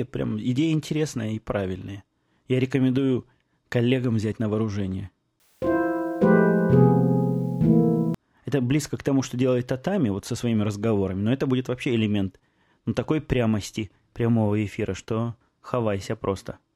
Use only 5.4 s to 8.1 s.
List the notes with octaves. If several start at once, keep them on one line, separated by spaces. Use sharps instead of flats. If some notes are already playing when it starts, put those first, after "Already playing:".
E4 F4 C5
F3 G#3 A3 G4 B4 C5
C3 F3 B3 G#4
E3 A3 A#3 E4